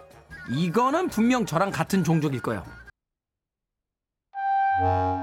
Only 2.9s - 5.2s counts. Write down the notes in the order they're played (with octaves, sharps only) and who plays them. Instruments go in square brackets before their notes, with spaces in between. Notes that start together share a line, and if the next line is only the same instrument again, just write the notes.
[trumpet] G5
[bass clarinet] F#2